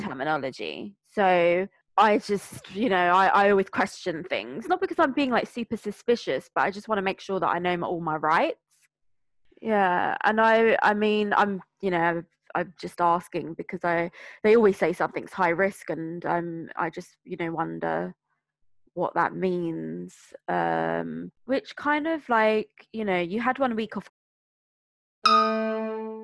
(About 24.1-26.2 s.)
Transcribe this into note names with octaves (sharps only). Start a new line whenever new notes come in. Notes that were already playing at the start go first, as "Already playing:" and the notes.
A3 D#6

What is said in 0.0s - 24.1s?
terminology. So I just, you know, I, I always question things. Not because I'm being like super suspicious, but I just want to make sure that I know my, all my rights. Yeah. And I I mean, I'm you know, I'm just asking because I they always say something's high risk and I'm I just, you know, wonder what that means um which kind of like you know you had one week of